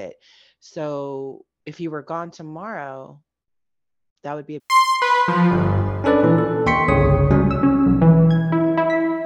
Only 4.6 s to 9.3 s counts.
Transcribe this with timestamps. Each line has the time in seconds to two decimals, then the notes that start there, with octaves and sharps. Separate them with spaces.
4.70 C6
5.02 B4
5.28 F3
5.51 G1
6.04 C#4 D4 A4 B4 D5
6.23 A#2 E3
6.38 A4
6.66 D#2 G5 C6 C#6 B6 C#7
6.88 G1 C2 C#3 C#5 D#6
7.31 C#2 F#3 G3 C#4
7.51 E6
7.63 C#4
7.86 B1
8.01 E3
8.31 G#6
8.52 E4
8.77 E4
8.90 B6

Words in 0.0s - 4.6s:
it. So if he were gone tomorrow, that would be a